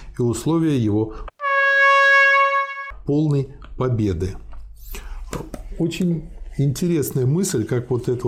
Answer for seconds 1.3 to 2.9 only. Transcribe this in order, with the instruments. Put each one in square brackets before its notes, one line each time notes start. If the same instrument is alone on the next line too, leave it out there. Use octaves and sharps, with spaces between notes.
[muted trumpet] C#5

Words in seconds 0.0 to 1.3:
и условия его